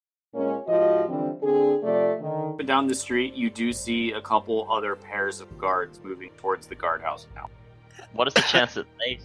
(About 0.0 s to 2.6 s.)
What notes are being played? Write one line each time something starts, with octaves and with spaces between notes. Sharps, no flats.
A#2 G#3 A#3 C#4
G#2 F3 F#4 G4 D#5
D3 E3 F3 G3 C4 D4
D3 C4 D4 G#4
C3 F3 A3 D5
D3 D#3